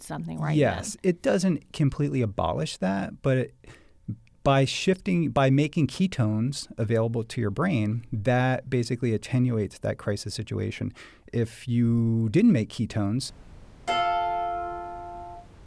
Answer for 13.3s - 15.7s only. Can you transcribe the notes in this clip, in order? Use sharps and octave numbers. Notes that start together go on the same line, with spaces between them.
F4 A4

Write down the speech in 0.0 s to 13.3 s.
something right yes, it doesn't completely abolish that, but it, by shifting, by making ketones available to your brain, that basically attenuates that crisis situation. If you didn't make ketones